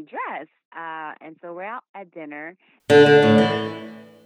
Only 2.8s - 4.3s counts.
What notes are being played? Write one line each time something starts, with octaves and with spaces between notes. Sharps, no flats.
D3
D3
A2
E3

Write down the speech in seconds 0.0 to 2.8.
dress. Uh, and so we're out at dinner.